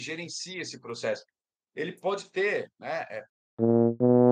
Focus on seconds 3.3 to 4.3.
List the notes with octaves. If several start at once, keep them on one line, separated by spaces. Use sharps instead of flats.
A#2
B2